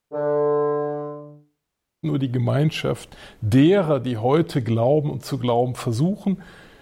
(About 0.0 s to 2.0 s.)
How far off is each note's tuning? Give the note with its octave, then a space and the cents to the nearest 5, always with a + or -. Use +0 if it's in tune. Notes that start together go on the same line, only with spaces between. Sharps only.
D3 +5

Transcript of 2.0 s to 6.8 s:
nur die Gemeinschaft derer, die heute glauben und zu glauben versuchen.